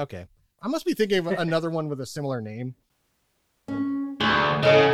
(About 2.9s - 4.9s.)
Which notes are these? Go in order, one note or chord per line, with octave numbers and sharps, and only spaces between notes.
C#4
D2 G#4
E2 C#3 A4 D#5